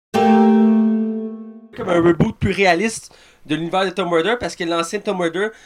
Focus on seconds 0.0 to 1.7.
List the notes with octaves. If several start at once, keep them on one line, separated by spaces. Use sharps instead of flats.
A3 A#3 G4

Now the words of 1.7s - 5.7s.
comme un reboot plus réaliste de l'univers de Tomb Raider parce que l'ancien Tomb Raider